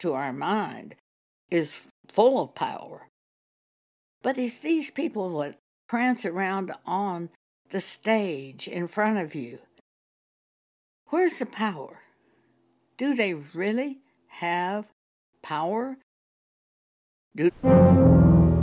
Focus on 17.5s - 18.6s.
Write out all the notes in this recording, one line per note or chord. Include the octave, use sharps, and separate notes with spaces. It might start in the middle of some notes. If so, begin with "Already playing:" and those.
F#1 F3 C4
B1 E2